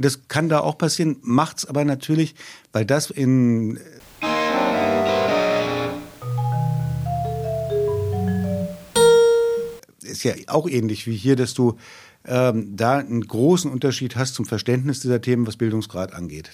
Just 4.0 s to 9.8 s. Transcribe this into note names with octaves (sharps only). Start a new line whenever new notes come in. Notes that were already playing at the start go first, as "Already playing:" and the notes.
A#3 D#4 G#5 C6 E6
F#3 C4 D4
G2 B3 E5
A#4 C5
F#3 D4 G#4 D#5
F2
B2
G#5
D#3
D#2
F5
A4
E5
G#4
G2
F#3
F3
D5
A#4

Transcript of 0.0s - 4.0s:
Das kann da auch passieren, macht's aber natürlich, weil das in